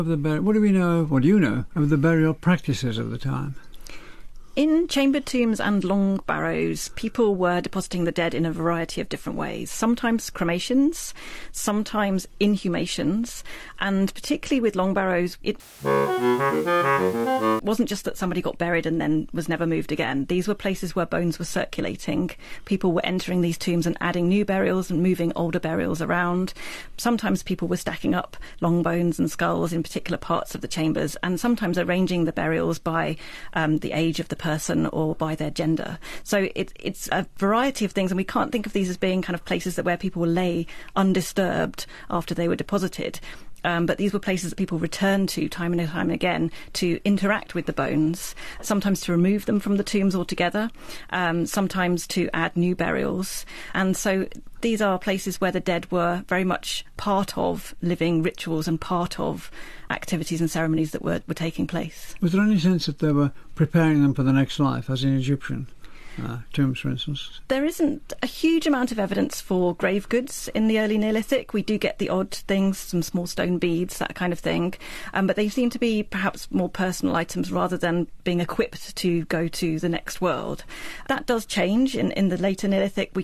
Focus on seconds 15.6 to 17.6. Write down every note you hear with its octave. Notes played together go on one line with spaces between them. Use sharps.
C#2
F#4
B2
C#3
D#2
F3
C#3
F#2
A#2
C4
A2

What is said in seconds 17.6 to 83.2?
wasn't just that somebody got buried and then was never moved again. These were places where bones were circulating. People were entering these tombs and adding new burials and moving older burials around. Sometimes people were stacking up long bones and skulls in particular parts of the chambers, and sometimes arranging the burials by um, the age of the person or by their gender. So it, it's a variety of things, and we can't think of these as being kind of places that where people lay undisturbed after they were deposited. Um, but these were places that people returned to time and time again to interact with the bones, sometimes to remove them from the tombs altogether, um, sometimes to add new burials. And so these are places where the dead were very much part of living rituals and part of activities and ceremonies that were, were taking place. Was there any sense that they were preparing them for the next life, as in Egyptian? Uh, tombs, for instance? There isn't a huge amount of evidence for grave goods in the early Neolithic. We do get the odd things, some small stone beads, that kind of thing, um, but they seem to be perhaps more personal items rather than being equipped to go to the next world. That does change in, in the later Neolithic. We